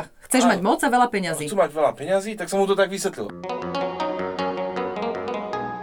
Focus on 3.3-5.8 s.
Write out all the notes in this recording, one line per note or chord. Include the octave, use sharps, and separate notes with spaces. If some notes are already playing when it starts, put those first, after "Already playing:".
Already playing: F2
F#3
B3
F2
C#4
F#3
F#3 D#4
F#2
F#2 C#4
F#3
F#2 B3
G#3
A#3
F#2
B3
G#3
B1 G#4